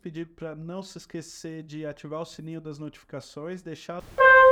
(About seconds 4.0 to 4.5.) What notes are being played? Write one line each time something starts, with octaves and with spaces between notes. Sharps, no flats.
C5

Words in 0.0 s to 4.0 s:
pedir para não se esquecer de ativar o sininho das notificações, deixar